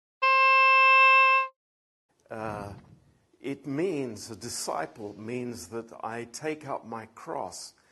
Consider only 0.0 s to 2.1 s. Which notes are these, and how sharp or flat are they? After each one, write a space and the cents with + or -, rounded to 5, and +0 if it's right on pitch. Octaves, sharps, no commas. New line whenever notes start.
C5 +20